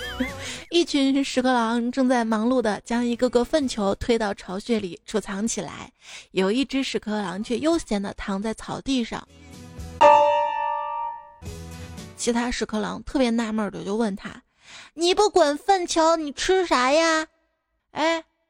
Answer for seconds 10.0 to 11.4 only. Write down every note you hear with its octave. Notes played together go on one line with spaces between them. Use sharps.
D5 A5 A#5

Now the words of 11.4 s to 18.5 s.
其他屎壳郎特别纳闷的就问他：“你不滚粪球，你吃啥呀？”哎，